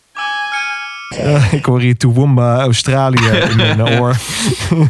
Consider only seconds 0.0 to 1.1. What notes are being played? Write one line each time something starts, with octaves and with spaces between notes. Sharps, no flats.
G#5 D6 E6
F6 C#7 D#7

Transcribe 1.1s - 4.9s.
Eh, ik hoor hier Toowoomba, Australië in mijn oor.